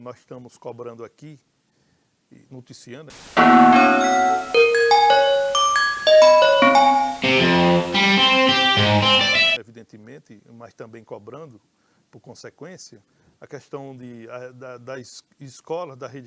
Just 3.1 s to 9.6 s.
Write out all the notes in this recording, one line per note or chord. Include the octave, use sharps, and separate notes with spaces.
A#3 B3 E4 F#4 A4 E5
C4 D4 C#5
F6 B6
A#4
G#6
G#5
C#5
D6
G#6
D#5
B5
C#5
C4
G#5
C3
F2
G3
C4
G4
G#2
C4
D5
E5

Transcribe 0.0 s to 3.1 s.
nós estamos cobrando aqui, noticiando,